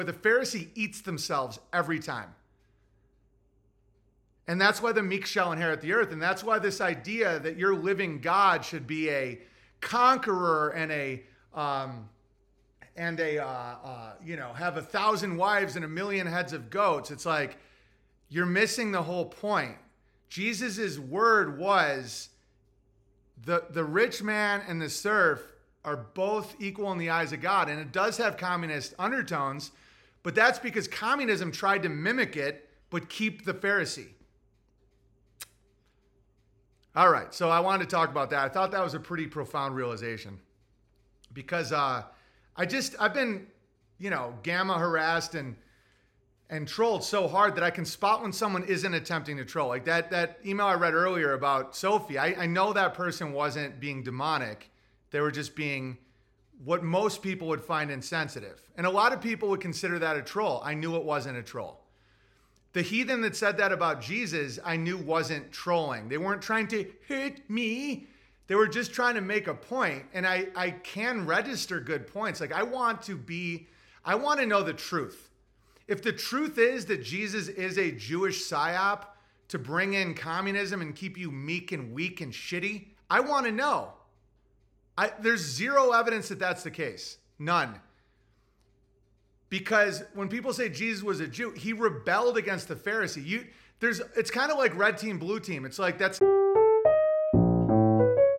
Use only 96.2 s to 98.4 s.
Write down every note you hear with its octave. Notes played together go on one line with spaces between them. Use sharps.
G4
A4
D#5
A#1
A2
B4
C#5